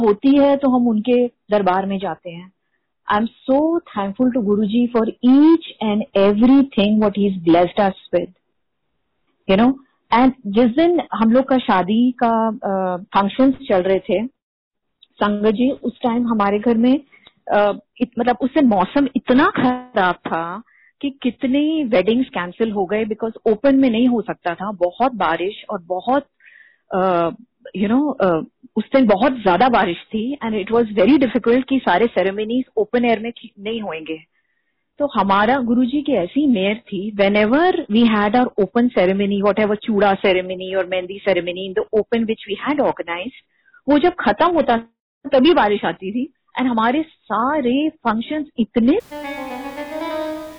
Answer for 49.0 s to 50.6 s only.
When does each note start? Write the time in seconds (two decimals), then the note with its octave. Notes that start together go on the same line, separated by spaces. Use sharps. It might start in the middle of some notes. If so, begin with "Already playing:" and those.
49.11 D4
49.24 C#4
49.37 C4
49.50 B3
49.64 C#4
49.77 D4
49.91 D#4
50.00 E4
50.10 D#4